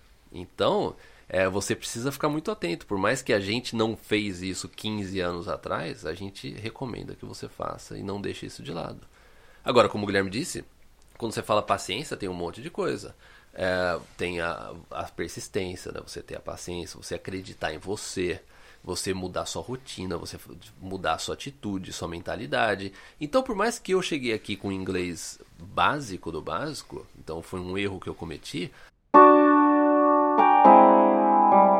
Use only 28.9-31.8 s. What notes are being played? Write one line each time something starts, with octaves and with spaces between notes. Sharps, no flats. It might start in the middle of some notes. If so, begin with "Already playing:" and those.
D4 F#4 A5
G5 G#5 A#5 D6
G#3 C4 E4 F#5
G3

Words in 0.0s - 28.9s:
Então, é, você precisa ficar muito atento. Por mais que a gente não fez isso 15 anos atrás, a gente recomenda que você faça e não deixe isso de lado. Agora, como o Guilherme disse, quando você fala paciência, tem um monte de coisa. É, tem a, a persistência, né? você ter a paciência, você acreditar em você, você mudar sua rotina, você mudar sua atitude, sua mentalidade. Então, por mais que eu cheguei aqui com inglês básico do básico, então foi um erro que eu cometi,